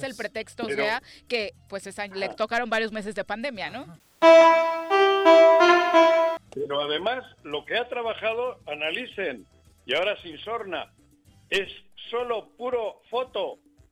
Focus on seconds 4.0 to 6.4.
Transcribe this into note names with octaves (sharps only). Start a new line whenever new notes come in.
E4
G4
E4
F4
E4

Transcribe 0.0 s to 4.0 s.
el pretexto sea que pues le toca varios meses de pandemia, ¿no?